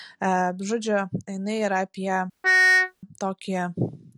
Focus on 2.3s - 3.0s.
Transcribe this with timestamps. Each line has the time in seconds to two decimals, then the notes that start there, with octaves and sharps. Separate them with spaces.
2.46 F#4